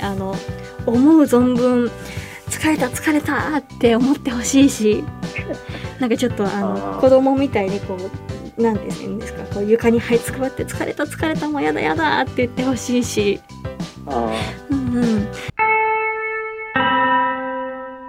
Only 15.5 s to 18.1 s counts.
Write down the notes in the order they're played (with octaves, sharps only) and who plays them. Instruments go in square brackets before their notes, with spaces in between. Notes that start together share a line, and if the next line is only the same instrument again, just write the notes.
[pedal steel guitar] A4
C4 B5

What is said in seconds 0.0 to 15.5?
あの思う存分疲れた疲れたって思ってほしいしなんかちょっとあの子供みたいにこうなんて言うんですかこう床に這いつくばって疲れた疲れたもうやだやだって言ってほしいし、うんうん、